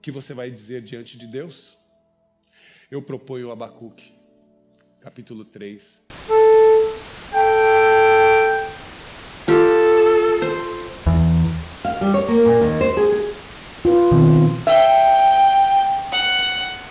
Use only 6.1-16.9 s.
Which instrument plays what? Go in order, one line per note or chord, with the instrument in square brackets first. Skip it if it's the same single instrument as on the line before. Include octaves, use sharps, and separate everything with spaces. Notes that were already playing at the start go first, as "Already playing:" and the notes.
[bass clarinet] A4
[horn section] A4 G5
[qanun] F4 G4 [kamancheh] A4
[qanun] C5
[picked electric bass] E2
[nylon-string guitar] F5
G3
C#5
A#3
A#2
D#2
C5
G#4
G#4
[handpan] F4 B4
B2 D#3 F3 C4
[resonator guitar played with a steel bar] E5 [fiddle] G5
[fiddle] F#5